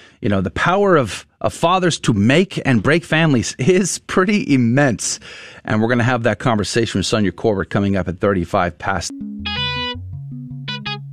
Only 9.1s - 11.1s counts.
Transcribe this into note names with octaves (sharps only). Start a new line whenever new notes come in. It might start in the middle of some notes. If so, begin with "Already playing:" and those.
Already playing: C#4
G#3
E2
G#4
C#3 B4
B3
F#2
C#3
B3
C#3
G#3 B4
C#3 G#4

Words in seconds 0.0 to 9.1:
You know, the power of, of fathers to make and break families is pretty immense. And we're going to have that conversation with Sonia Corbett coming up at 35 past